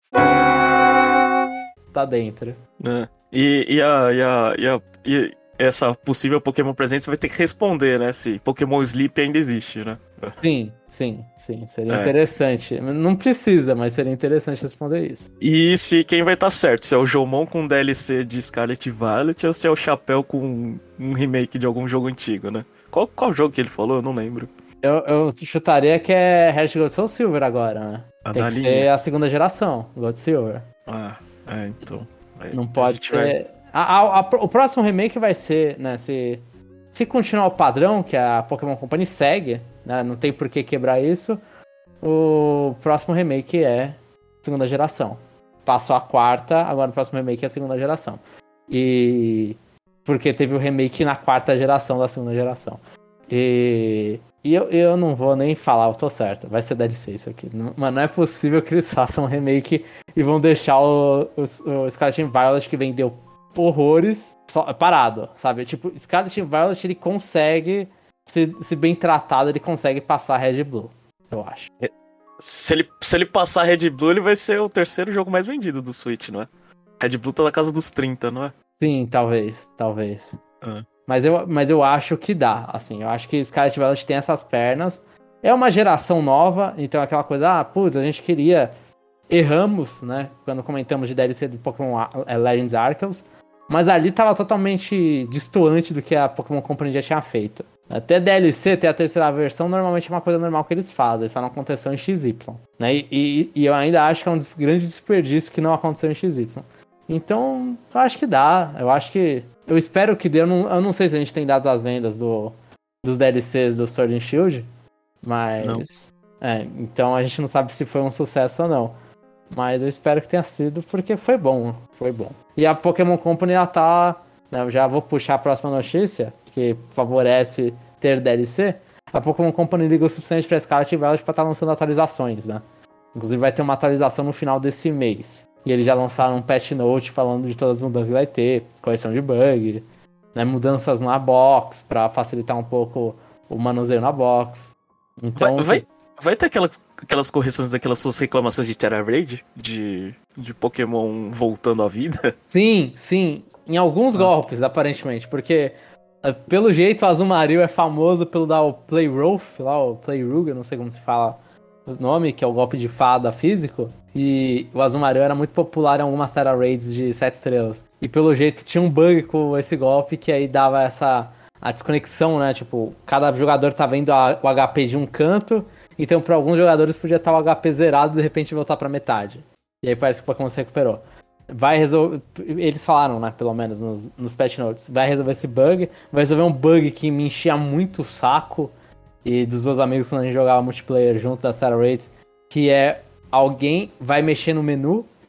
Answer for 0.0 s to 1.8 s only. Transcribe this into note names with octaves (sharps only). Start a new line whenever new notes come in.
D2 C#3 C4 F#4 B4 F#5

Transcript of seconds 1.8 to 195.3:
tá dentro. É. E, e, a, e, a, e, a, e essa possível Pokémon presente vai ter que responder, né? Se Pokémon Sleep ainda existe, né? Sim, sim, sim. Seria é. interessante. Não precisa, mas seria interessante responder isso. E se quem vai estar tá certo? Se é o Jomon com DLC de Scarlet Violet ou se é o Chapéu com um remake de algum jogo antigo, né? Qual, qual jogo que ele falou? Eu não lembro. Eu, eu chutaria que é Heart Gold Soul Silver agora, né? A Tem que linha. ser a segunda geração, Gold Silver. Ah, é, então. Não pode ser. Vai... A, a, a, o próximo remake vai ser, né? Se, se continuar o padrão que a Pokémon Company segue, né, não tem por que quebrar isso. O próximo remake é segunda geração. Passou a quarta, agora o próximo remake é a segunda geração. E. Porque teve o remake na quarta geração da segunda geração. E. E eu, eu não vou nem falar, eu tô certo. Vai ser DLC isso aqui. Não, mas não é possível que eles façam um remake e vão deixar o, o, o Scarlet Violet que vendeu horrores só, parado, sabe? Tipo, Scarlet Violet ele consegue, se, se bem tratado, ele consegue passar Red Blue, eu acho. É, se ele, se ele passar Red Blue, ele vai ser o terceiro jogo mais vendido do Switch, não é? Red Blue tá na casa dos 30, não é? Sim, talvez, talvez. Ah. Mas eu, mas eu acho que dá, assim. Eu acho que Scarlet Violet tem essas pernas. É uma geração nova, então é aquela coisa, ah, putz, a gente queria. Erramos, né? Quando comentamos de DLC do Pokémon é, Legends Arceus. Mas ali tava totalmente distoante do que a Pokémon Company já tinha feito. Até DLC, ter a terceira versão, normalmente é uma coisa normal que eles fazem, só não aconteceu em XY. Né? E, e, e, eu ainda acho que é um grande desperdício que não aconteceu em XY. Então, eu acho que dá. Eu acho que. Eu espero que dê. Eu não, eu não sei se a gente tem dados das vendas do, dos DLCs do Sword and Shield. Mas. É, então a gente não sabe se foi um sucesso ou não. Mas eu espero que tenha sido, porque foi bom. Foi bom. E a Pokémon Company já tá. Né, eu já vou puxar a próxima notícia, que favorece ter DLC. A Pokémon Company ligou o suficiente pra Scarlet Violet pra estar tá lançando atualizações, né? Inclusive vai ter uma atualização no final desse mês. E eles já lançaram um patch note falando de todas as mudanças que vai ter, correção de bug, né, mudanças na box para facilitar um pouco o manuseio na box. Então, vai, vai, vai, ter aquelas, aquelas correções daquelas suas reclamações de Terra Raid? De, de Pokémon voltando à vida? Sim, sim. Em alguns ah. golpes, aparentemente, porque eh, pelo jeito o Azumarill é famoso pelo dar o Play Rolf, lá o Play Ruga, não sei como se fala nome, que é o golpe de fada físico. E o Azumarill era muito popular em algumas Terra Raids de 7 estrelas. E pelo jeito tinha um bug com esse golpe que aí dava essa a desconexão, né? Tipo, cada jogador tá vendo a, o HP de um canto, então para alguns jogadores podia estar o HP zerado e de repente voltar para metade. E aí parece que o Pokémon se recuperou. Vai resolver. Eles falaram, né? Pelo menos nos, nos patch notes. Vai resolver esse bug. Vai resolver um bug que me enchia muito o saco e dos meus amigos quando a gente jogava multiplayer junto das Star Rates, que é alguém vai mexer no menu